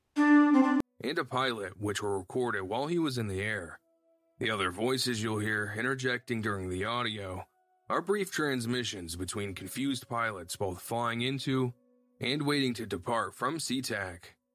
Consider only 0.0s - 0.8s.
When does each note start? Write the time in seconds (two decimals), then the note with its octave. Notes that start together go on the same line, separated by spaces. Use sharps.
0.17 D4
0.54 C4
0.63 D4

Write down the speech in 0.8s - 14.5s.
and a pilot which were recorded while he was in the air. The other voices you'll hear interjecting during the audio are brief transmissions between confused pilots both flying into and waiting to depart from SeaTac